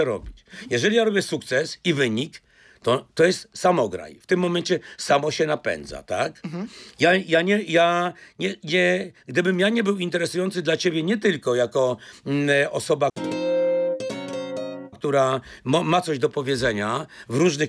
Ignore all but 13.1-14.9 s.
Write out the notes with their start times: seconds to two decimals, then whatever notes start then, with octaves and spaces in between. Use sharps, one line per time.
13.16 F3 C4 D#4 C5
13.24 A#4
13.31 C5
14.00 C5
14.09 C3 F#3 C#4 C#5
14.28 C#5
14.33 C5
14.57 D#5